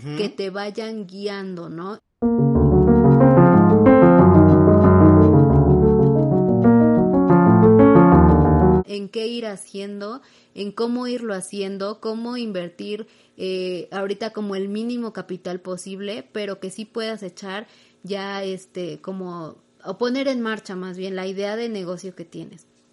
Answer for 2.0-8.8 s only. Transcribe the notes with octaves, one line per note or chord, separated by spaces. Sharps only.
A#3
C#3
D2
F#3
A#3
C#3
C4
F3
G#2
A3
C4
F3
F#2
D#3
F#2
G#3
F#2
D#3
A3
C#3
D2
F#3
A3
C#3
D#4
F#3
A#2
A#3
D#4
F#3
C#4
F3
A2
A3
C#4
F3
D#2
D3
D#2
F#3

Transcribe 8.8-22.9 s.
En qué ir haciendo, en cómo irlo haciendo, cómo invertir eh, ahorita como el mínimo capital posible, pero que sí puedas echar ya este como o poner en marcha más bien la idea de negocio que tienes.